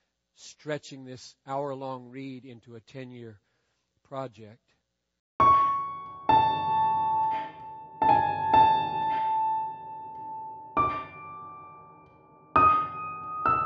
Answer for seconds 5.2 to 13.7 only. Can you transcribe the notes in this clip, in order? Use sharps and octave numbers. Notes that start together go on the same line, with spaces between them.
C#6
A5
A5
G#5
A5
D6
D#6
E6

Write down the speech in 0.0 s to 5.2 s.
stretching this hour long read into a 10 year project.